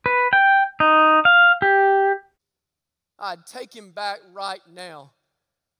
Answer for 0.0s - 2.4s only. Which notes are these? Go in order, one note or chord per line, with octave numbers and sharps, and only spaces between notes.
B4
G5
D#4
F5
G4